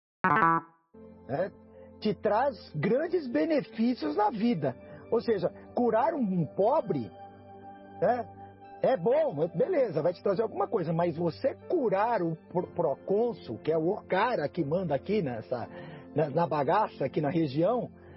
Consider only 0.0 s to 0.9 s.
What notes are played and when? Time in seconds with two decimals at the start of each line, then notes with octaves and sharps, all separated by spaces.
0.24 F#3
0.30 D3
0.36 A3
0.42 E3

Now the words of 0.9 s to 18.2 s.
né? Te traz grandes benefícios na vida. Ou seja, curar um pobre né, é bom, beleza, vai te trazer alguma coisa, mas você curar o procônsul, que é o cara que manda aqui nessa, na, bagaça, aqui na região,